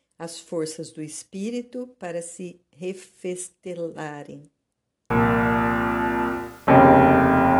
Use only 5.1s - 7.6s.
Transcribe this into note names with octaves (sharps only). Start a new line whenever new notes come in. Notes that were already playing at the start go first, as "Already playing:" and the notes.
Already playing: C2 A#2 F3 A#3
F1 D#2 C#3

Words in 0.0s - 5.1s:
as forças do espírito para se refestelarem,